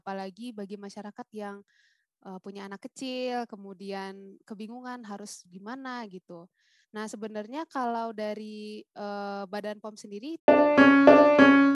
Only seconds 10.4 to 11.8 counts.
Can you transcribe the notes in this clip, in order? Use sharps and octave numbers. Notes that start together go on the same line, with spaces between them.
D4
C#4
D4
C#4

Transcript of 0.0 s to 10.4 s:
apalagi bagi masyarakat yang uh, punya anak kecil, kemudian kebingungan harus gimana gitu. Nah, sebenarnya kalau dari uh, Badan POM sendiri